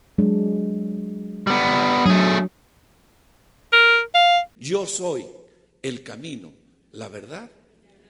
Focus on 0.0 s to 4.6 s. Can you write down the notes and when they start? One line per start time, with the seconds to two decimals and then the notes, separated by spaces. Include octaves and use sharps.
0.18 F#3 G#3 D4
1.47 G3 B3
2.06 F#3 A3 D4 G#4
3.73 A#4
4.15 F5